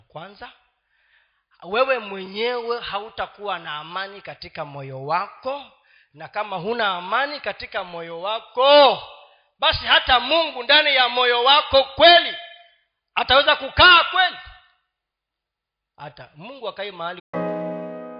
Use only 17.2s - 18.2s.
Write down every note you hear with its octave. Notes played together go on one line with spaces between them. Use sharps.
F3 B3 D#4 G#4 C5 D#5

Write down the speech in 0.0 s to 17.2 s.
kwanza wewe mwenyewe hautakuwa na amani katika moyo wako na kama huna amani katika moyo wako basi hata mungu ndani ya moyo wako kweli ataweza kukaa kweli. Hata mungu akai mahali